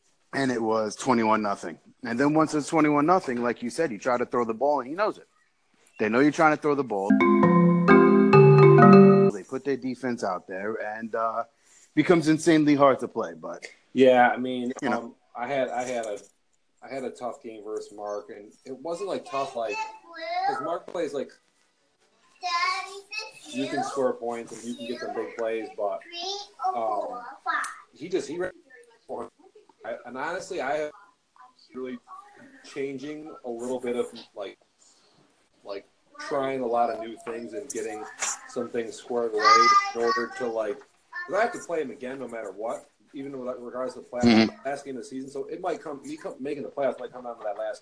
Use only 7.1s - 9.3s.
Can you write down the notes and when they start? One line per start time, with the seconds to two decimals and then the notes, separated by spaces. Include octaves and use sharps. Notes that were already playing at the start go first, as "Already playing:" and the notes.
Already playing: G#3 C4
7.21 F4
7.43 F3 F4
7.88 G#3 C4 F4 G4
8.33 D3 G4
8.58 G4
8.63 F4
8.78 G3 A#3
8.93 G4